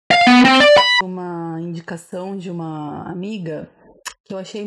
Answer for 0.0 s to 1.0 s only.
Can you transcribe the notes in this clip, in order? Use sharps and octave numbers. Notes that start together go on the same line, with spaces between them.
F5
B3
C4
D5
B5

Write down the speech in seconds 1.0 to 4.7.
uma indicação de uma amiga que eu achei